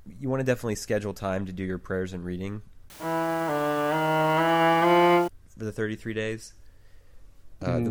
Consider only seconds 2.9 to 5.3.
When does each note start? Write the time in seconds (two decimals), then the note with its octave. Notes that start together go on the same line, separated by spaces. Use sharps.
3.02 E3
3.48 D3
3.92 D#3
4.38 E3
4.83 F3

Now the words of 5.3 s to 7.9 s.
for the 33 days. Uh, The Mhm.